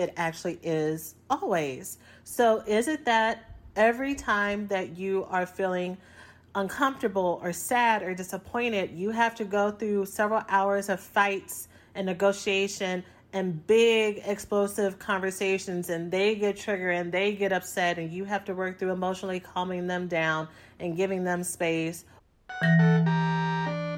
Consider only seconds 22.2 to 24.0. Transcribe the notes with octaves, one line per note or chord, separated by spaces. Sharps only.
F#5
E3 A#6
A4 F#5
G4 A#5
D4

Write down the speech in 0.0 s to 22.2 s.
it actually is always. So is it that every time that you are feeling uncomfortable or sad or disappointed, you have to go through several hours of fights and negotiation and big explosive conversations and they get triggered and they get upset and you have to work through emotionally calming them down and giving them space